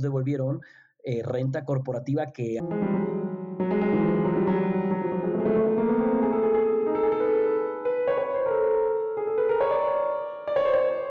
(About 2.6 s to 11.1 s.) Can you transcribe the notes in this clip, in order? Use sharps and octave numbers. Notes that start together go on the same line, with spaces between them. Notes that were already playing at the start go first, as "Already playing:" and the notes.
Already playing: E3 F3
G#3
G3
F#3
F#3
G#3
G#3
E3
F3
F3
F#3
G3
F#3
F#3
F3
F#3
G#3
A3
G#3
A3
A3
A3
A#3
B3
C4
G#4
A4
G#4
G#4
D#4
A4
G#4
A4
B4
B4
C#5
C#5
C5
A#4
A4
G#4
A4
B4
A#4
C#5
D5
D5
C#5
C5
C#5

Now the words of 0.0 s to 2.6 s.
devolvieron renta corporativa que